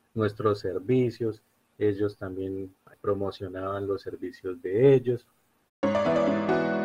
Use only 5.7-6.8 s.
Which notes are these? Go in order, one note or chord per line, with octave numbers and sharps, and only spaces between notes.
G#2 C#5
D5
E3 B3 E5
D5
G#2 E4
E3 B3 F#4